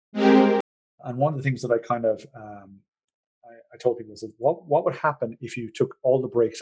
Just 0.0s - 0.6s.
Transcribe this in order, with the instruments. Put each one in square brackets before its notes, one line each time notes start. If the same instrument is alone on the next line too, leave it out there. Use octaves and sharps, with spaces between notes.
[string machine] G#3 C4 G4 A#4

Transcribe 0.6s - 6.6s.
and one of the things that I kind of um, I, I told people is what what would happen if you took all the brakes